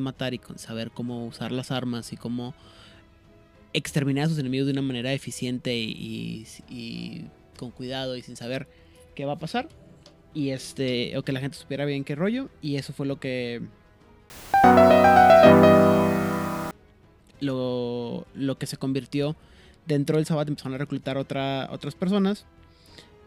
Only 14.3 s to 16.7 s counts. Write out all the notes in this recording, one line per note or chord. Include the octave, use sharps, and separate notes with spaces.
G5
F#2 F#3 B3 F#5
E5
D#5
G5
F#5
E5
G2 E3 G3 B3 D#5
D#5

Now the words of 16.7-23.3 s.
Lo, lo que se convirtió dentro del Sabbat. Empezaron a reclutar otra, otras personas.